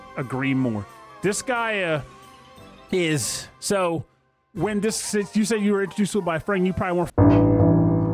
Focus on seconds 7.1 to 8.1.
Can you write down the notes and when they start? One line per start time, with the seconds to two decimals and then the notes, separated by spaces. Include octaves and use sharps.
7.18 A1 G2 E3
7.59 A1 G2 E3